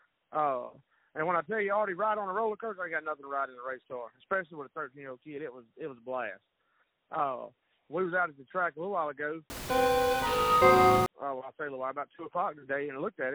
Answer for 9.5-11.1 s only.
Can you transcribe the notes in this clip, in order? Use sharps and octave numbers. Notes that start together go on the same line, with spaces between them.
C4 B4
A4 B4 A#5 D#6
E2 A2 F#4 C5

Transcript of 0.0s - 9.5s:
Uh, and when I tell you, already ride on a roller coaster, I ain't got nothing to ride in a race car, especially with a 13 year old kid. It was it was a blast. Uh, we was out at the track a little while ago.